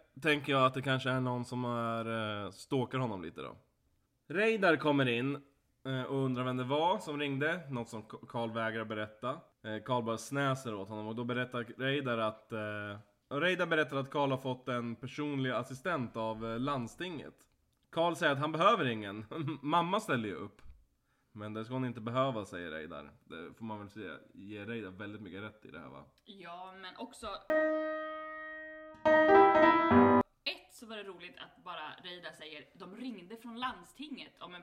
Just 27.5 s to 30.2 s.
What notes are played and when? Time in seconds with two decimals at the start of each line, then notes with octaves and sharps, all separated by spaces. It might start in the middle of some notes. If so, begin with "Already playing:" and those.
Already playing: D#4
29.05 D#4
29.28 G4
29.34 E4
29.55 D#4
29.62 E4
29.91 G#2 G3 B3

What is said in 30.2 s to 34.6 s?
ett så var det roligt att bara Reidar säger de ringde från landstinget om en